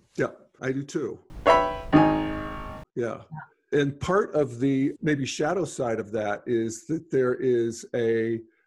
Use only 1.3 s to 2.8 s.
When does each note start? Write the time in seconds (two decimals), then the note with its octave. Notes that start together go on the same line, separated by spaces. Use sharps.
1.46 B4 C#5 E5 G5 B5
1.92 G#1 D#3 D#4 G#5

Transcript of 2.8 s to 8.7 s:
Yeah. yeah and part of the maybe shadow side of that is that there is a